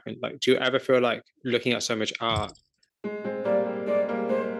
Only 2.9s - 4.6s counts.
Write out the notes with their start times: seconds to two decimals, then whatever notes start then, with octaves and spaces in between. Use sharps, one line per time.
3.04 G#3
3.24 G#3 C4
3.45 G3 A#3 D5
3.66 G3
3.87 G#3 D5
4.08 G3 A#3
4.29 G#3 C5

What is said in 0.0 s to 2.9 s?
And like, do you ever feel like looking at so much art